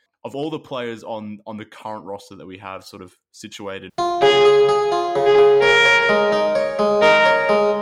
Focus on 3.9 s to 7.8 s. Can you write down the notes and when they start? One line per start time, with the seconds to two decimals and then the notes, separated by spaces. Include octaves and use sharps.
3.98 F4
4.22 C#3 G#4
4.45 G#4
4.69 G#4
4.92 F4
5.16 C#3
5.26 G#4
5.38 C#3
5.62 A#4 C#5
5.85 C#5
6.09 G#3
6.32 D#4
6.55 C#5
6.79 G#3
7.02 D#4 A#4
7.25 C#5
7.49 G#3